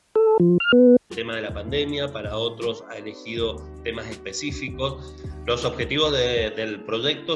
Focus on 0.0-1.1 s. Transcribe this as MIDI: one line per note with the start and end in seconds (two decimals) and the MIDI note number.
0.16 0.37 69
0.40 0.58 53
0.60 0.72 89
0.72 0.96 59